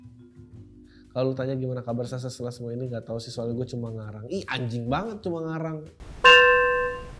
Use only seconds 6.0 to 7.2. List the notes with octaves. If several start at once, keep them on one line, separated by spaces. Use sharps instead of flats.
B4 C6 G6 A6 E7 F7